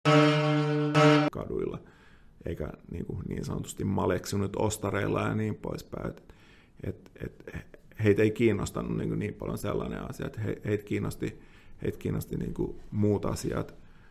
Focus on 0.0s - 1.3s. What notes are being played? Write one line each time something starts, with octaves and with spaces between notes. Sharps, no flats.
D3
D3